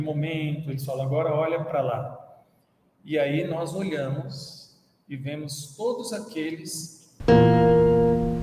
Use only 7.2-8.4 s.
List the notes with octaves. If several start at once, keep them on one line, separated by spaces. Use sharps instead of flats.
E2 A#2 A#3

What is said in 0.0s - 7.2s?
momento. Eles falam: agora olha para lá. E aí nós olhamos e vemos todos aqueles